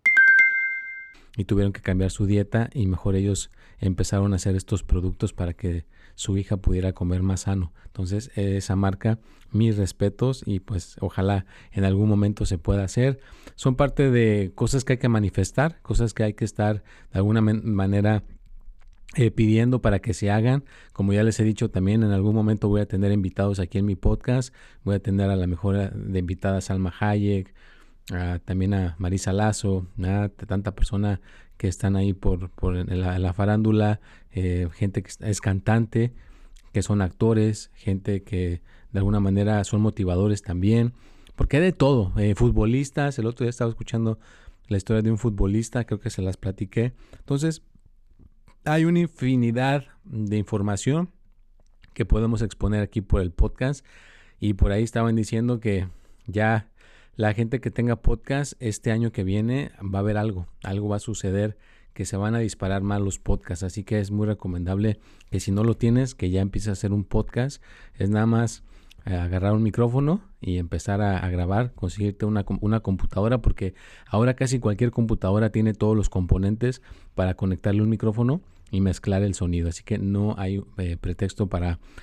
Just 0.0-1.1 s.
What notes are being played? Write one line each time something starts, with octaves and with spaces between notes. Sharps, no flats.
C7
G6
G6
C7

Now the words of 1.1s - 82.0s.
y tuvieron que cambiar su dieta y mejor ellos empezaron a hacer estos productos para que su hija pudiera comer más sano. Entonces esa marca, mis respetos y pues ojalá en algún momento se pueda hacer. Son parte de cosas que hay que manifestar, cosas que hay que estar de alguna manera eh, pidiendo para que se hagan. Como ya les he dicho también, en algún momento voy a tener invitados aquí en mi podcast. Voy a tener a la mejor eh, de invitadas Salma Hayek, también a Marisa Lazo, a tanta persona que están ahí por, por la, farándula, eh, gente que es cantante, que son actores, gente que de alguna manera son motivadores también. Porque hay de todo, futbolistas, el otro día estaba escuchando la historia de un futbolista, creo que se las platiqué. Entonces, hay una infinidad de información que podemos exponer aquí por el podcast y por ahí estaban diciendo que ya la gente que tenga podcast este año que viene va a haber algo, algo va a suceder que se van a disparar más los podcasts, así que es muy recomendable que si no lo tienes, que ya empieces a hacer un podcast, es nada más eh, agarrar un micrófono y empezar a, grabar, conseguirte una, una, computadora, porque ahora casi cualquier computadora tiene todos los componentes para conectarle un micrófono y mezclar el sonido. Así que no hay eh, pretexto para,